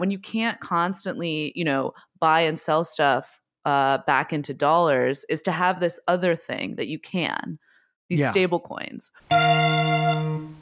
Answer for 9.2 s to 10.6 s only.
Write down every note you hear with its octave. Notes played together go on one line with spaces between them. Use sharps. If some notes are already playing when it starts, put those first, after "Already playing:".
D#3 F5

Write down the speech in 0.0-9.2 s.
when you can't constantly, you know, buy and sell stuff uh, back into dollars is to have this other thing that you can these Yeah. stable coins